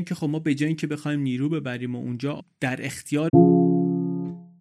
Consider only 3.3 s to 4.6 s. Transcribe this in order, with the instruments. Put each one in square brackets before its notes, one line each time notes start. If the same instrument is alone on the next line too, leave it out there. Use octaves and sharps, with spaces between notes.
[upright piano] C#3 F3